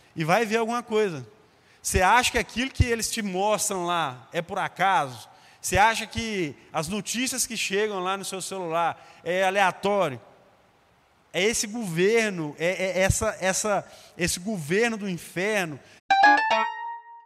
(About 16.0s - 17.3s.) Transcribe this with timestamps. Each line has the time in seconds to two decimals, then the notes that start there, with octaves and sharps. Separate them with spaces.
16.10 G5
16.23 D4 F4 G#5
16.37 A5
16.51 A3 A#5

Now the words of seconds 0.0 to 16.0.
e vai ver alguma coisa. Você acha que aquilo que eles te mostram lá é por acaso? Você acha que as notícias que chegam lá no seu celular é aleatório? É esse governo, é, é essa, essa, esse governo do inferno